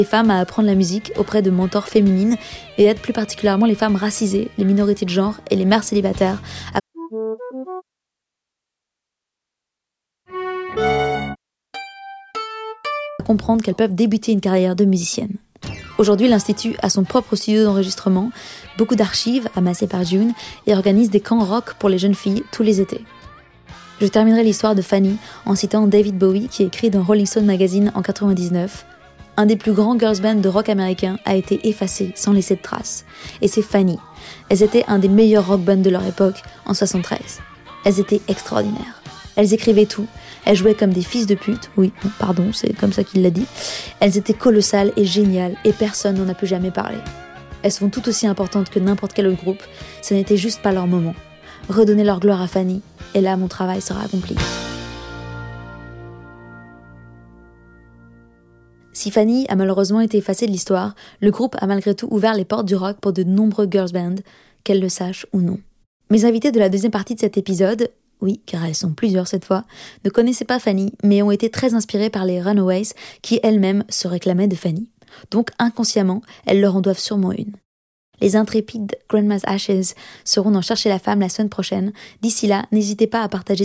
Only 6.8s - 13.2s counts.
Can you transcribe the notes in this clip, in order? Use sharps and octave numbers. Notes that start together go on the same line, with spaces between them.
E4
A3
B4
C4
F#4
F#4
C#2 A4 F#5
G5
A4
D5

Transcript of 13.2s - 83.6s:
comprendre qu'elles peuvent débuter une carrière de musicienne. Aujourd'hui, l'Institut a son propre studio d'enregistrement, beaucoup d'archives amassées par June et organise des camps rock pour les jeunes filles tous les étés. Je terminerai l'histoire de Fanny en citant David Bowie qui écrit dans Rolling Stone Magazine en 99 un des plus grands girls bands de rock américain a été effacé sans laisser de traces. Et c'est Fanny. Elles étaient un des meilleurs rock bands de leur époque en 73. Elles étaient extraordinaires. Elles écrivaient tout. Elles jouaient comme des fils de pute. Oui, pardon, c'est comme ça qu'il l'a dit. Elles étaient colossales et géniales et personne n'en a plus jamais parlé. Elles sont tout aussi importantes que n'importe quel autre groupe. Ce n'était juste pas leur moment. Redonnez leur gloire à Fanny et là mon travail sera accompli. Si Fanny a malheureusement été effacée de l'histoire, le groupe a malgré tout ouvert les portes du rock pour de nombreux girls bands, qu'elles le sachent ou non. Mes invités de la deuxième partie de cet épisode, oui, car elles sont plusieurs cette fois, ne connaissaient pas Fanny, mais ont été très inspirées par les Runaways, qui elles-mêmes se réclamaient de Fanny. Donc inconsciemment, elles leur en doivent sûrement une. Les intrépides Grandma's Ashes seront dans Chercher la femme la semaine prochaine. D'ici là, n'hésitez pas à partager